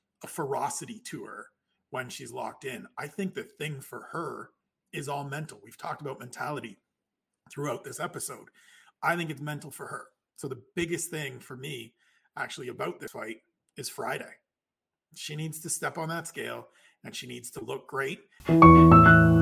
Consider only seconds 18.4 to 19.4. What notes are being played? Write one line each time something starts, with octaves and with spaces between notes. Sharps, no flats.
E3
E2 C#6
E3
A2 E6
E3 F#6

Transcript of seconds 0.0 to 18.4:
a ferocity to her when she's locked in. I think the thing for her is all mental. We've talked about mentality throughout this episode. I think it's mental for her. So the biggest thing for me actually about this fight is friday she needs to step on that scale and she needs to look great